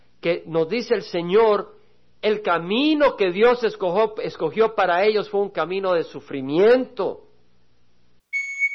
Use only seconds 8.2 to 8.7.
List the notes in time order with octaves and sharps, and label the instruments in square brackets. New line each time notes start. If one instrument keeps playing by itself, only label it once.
[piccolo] C#7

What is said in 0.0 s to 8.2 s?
que nos dice el Señor, el camino que Dios escogió para ellos fue un camino de sufrimiento.